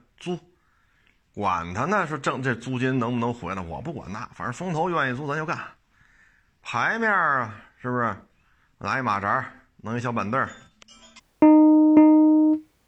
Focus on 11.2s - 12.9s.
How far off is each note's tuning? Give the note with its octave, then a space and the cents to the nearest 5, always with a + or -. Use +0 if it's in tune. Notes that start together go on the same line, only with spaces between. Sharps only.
D#4 -20
D#4 -15